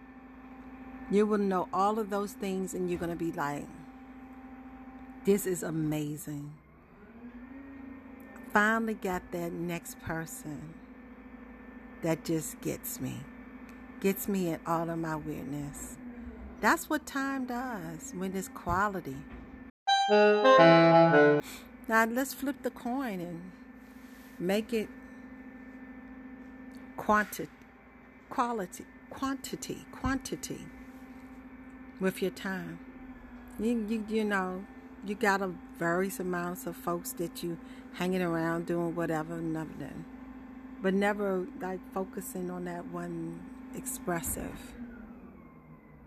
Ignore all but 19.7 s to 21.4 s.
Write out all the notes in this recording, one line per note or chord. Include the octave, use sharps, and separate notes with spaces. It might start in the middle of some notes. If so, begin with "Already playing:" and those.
G5
G#3
C4
E3
E3
D3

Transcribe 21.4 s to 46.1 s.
Now let's flip the coin and make it quantity, quality, quantity, quantity with your time. You, you, you know, you got a various amounts of folks that you hanging around doing whatever, nothing, but never like focusing on that one expressive.